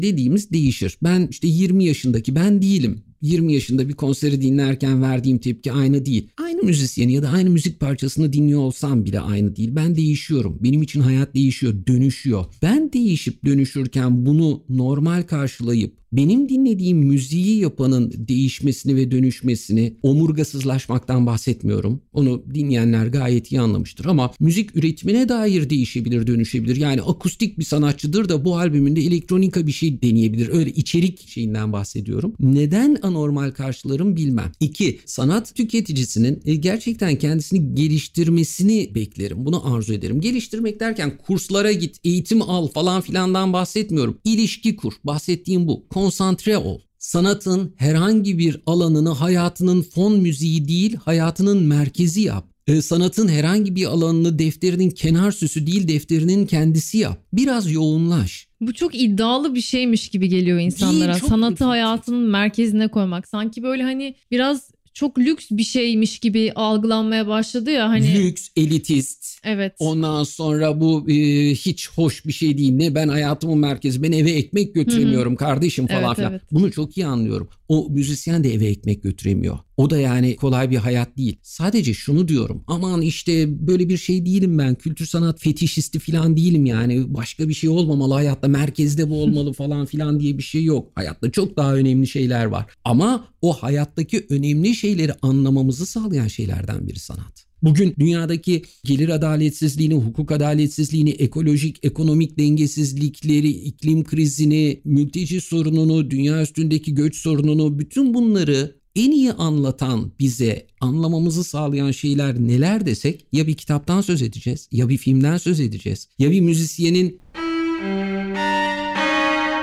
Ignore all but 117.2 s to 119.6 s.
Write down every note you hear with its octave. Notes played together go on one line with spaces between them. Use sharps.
E4
G3
D4 A#5
C#4 D#4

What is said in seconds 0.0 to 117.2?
dediğimiz değişir. Ben işte 20 yaşındaki ben değilim. 20 yaşında bir konseri dinlerken verdiğim tepki aynı değil. Aynı müzisyeni ya da aynı müzik parçasını dinliyor olsam bile aynı değil. Ben değişiyorum. Benim için hayat değişiyor, dönüşüyor. Ben değişip dönüşürken bunu normal karşılayıp benim dinlediğim müziği yapanın değişmesini ve dönüşmesini omurgasızlaşmaktan bahsetmiyorum. Onu dinleyenler gayet iyi anlamıştır ama müzik üretimine dair değişebilir, dönüşebilir. Yani akustik bir sanatçıdır da bu albümünde elektronika bir şey deneyebilir. Öyle içerik şeyinden bahsediyorum. Neden anormal karşılarım bilmem. İki, sanat tüketicisinin e, gerçekten kendisini geliştirmesini beklerim. Bunu arzu ederim. Geliştirmek derken kurslara git, eğitim al falan filandan bahsetmiyorum. İlişki kur. Bahsettiğim bu konsantre ol. Sanatın herhangi bir alanını hayatının fon müziği değil, hayatının merkezi yap. E, sanatın herhangi bir alanını defterinin kenar süsü değil, defterinin kendisi yap. Biraz yoğunlaş. Bu çok iddialı bir şeymiş gibi geliyor insanlara. Değil, Sanatı hayatının merkezine koymak. Sanki böyle hani biraz çok lüks bir şeymiş gibi algılanmaya başladı ya hani. Lüks, elitist. Evet. Ondan sonra bu e, hiç hoş bir şey değil. Ne ben hayatımın merkezi ben eve ekmek götüremiyorum Hı-hı. kardeşim falan evet, filan. Evet. Bunu çok iyi anlıyorum. O müzisyen de eve ekmek götüremiyor. O da yani kolay bir hayat değil. Sadece şunu diyorum. Aman işte böyle bir şey değilim ben. Kültür sanat fetişisti falan değilim yani. Başka bir şey olmamalı hayatta. Merkezde bu olmalı falan filan diye bir şey yok. Hayatta çok daha önemli şeyler var. Ama o hayattaki önemli şeyleri anlamamızı sağlayan şeylerden biri sanat. Bugün dünyadaki gelir adaletsizliğini, hukuk adaletsizliğini, ekolojik, ekonomik dengesizlikleri, iklim krizini, mülteci sorununu, dünya üstündeki göç sorununu bütün bunları en iyi anlatan bize anlamamızı sağlayan şeyler neler desek ya bir kitaptan söz edeceğiz ya bir filmden söz edeceğiz ya bir müzisyenin